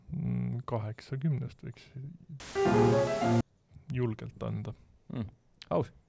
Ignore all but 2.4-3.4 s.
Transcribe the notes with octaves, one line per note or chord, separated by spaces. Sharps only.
G4
C2 A#2 F3 F4
G#4
G4
C#5
E5
A#2 F3 F5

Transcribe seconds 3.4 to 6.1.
julgelt anda mm,. aus